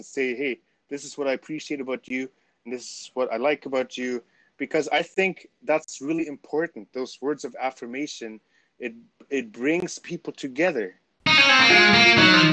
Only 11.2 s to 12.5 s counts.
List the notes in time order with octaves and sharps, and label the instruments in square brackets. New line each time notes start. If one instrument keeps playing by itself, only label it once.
[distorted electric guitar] D#4
C#4
C4
A#3
[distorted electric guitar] G#3 [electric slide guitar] F4
[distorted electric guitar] A#3
[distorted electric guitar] F#3 [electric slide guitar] D#4
[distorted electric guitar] F3